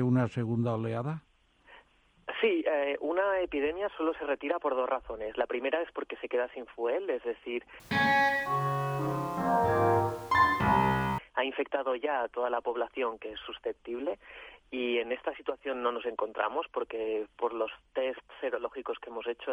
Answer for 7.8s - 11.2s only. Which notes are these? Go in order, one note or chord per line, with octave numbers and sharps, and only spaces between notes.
C#4
C#3 F#4 C#6
F3 D#4
D#3 F#3 A#3 C4
G#2 D#3 F4 G4 G#4 G#5
C6 A6
C2